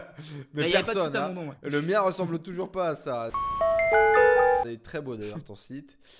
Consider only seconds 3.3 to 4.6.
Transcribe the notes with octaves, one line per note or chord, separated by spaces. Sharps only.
C#6
E5
C7
A4 G#5 F#6
A#4 B4 D#6 A6
G5 G#5 D#6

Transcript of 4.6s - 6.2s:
Il est très beau d'ailleurs ton site.